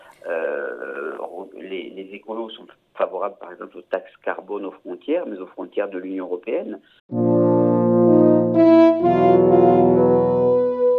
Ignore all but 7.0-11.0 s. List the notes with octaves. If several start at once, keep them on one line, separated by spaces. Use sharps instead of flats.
A#2 F3 D4
D#4
E4
E2 B2 F#3 F4
F4
B4